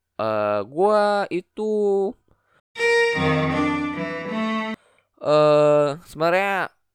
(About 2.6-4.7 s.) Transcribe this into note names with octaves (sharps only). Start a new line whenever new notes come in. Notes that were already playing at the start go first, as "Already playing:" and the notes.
A#4
F2 D#3
D4
E3
A3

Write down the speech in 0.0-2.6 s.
uh, gua itu